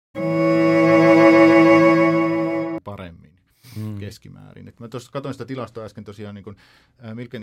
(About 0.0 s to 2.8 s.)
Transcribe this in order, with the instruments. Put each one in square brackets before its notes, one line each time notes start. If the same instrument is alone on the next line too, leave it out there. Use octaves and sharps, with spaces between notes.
[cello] E3 C#5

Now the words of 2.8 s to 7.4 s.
paremmin hmm. keskimäärin. Et mä tuossa katsoin sitä tilastoa äsken tosiaan niin kun, Milken